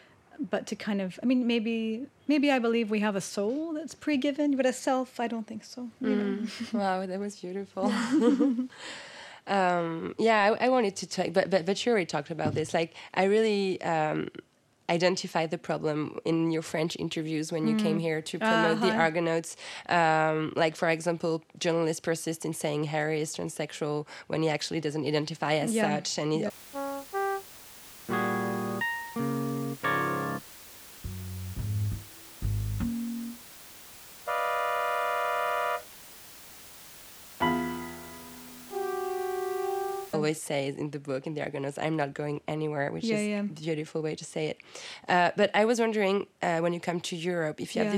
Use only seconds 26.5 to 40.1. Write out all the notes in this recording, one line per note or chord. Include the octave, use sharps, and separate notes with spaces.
C#4
G4
A#2 G3 F#4 G#4
A#5
C#3 A#3
C#2 G#2 F3 A#4 C#5 D5
F#2
F2 G#2
E4
G#1 D#3
A#3 C#4
B4 D5 D#5 F5
E2 F4 B5
F#4 G4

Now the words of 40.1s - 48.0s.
always says in the book in the Argonauts, "I'm not going anywhere," which Yeah, is a beautiful way to say it. Uh, but I was wondering uh, when you come to Europe, if you have the